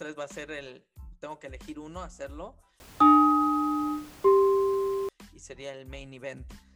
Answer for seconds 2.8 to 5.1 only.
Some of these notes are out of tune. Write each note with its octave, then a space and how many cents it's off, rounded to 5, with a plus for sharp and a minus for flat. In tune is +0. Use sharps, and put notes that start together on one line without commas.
D4 +35 G#5 +0 D#6 +20
G4 +0 C6 +0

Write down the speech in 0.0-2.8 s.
tres va a ser el, tengo que elegir uno, hacerlo,